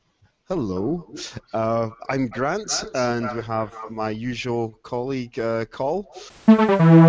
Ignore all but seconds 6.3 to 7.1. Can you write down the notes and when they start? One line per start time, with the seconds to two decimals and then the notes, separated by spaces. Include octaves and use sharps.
6.48 A3
6.58 A3
6.68 G3
6.79 E3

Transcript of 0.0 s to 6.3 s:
hello. Uh, I'm Grant, and we have my usual colleague, uh, Col.